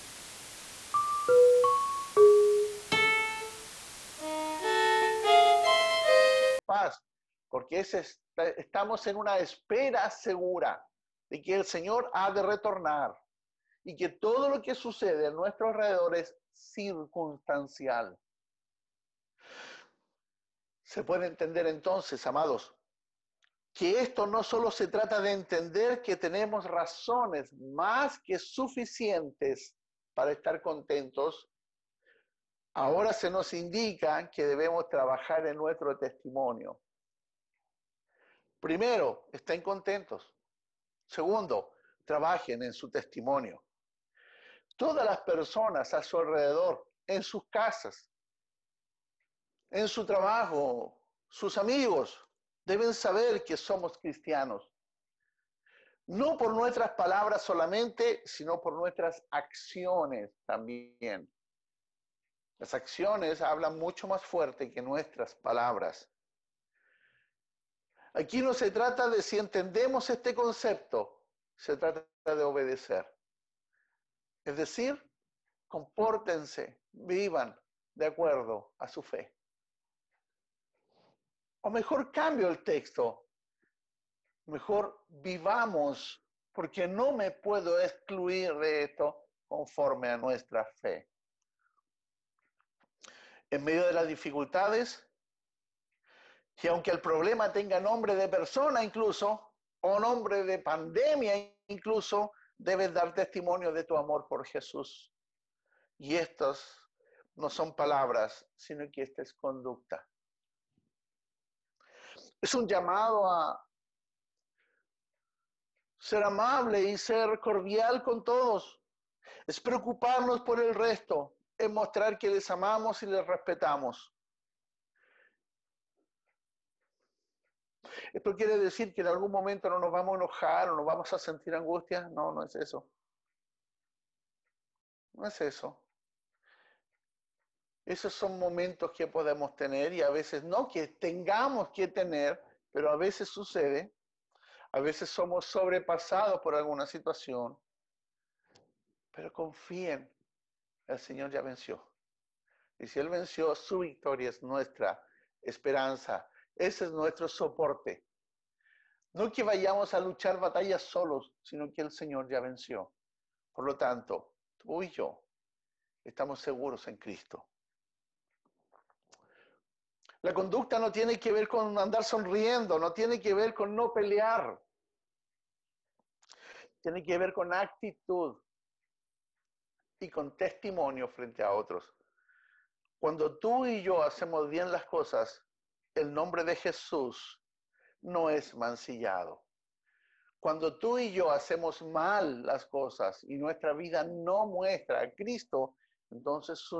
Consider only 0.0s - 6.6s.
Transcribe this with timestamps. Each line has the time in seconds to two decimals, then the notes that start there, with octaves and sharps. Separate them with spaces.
0.94 D6
1.29 B4
1.64 C#6
2.17 G#4
2.92 A4
4.20 D#4
4.61 F#4 A4
5.24 G#4 F5
5.62 E5 C6
6.04 C5 D#5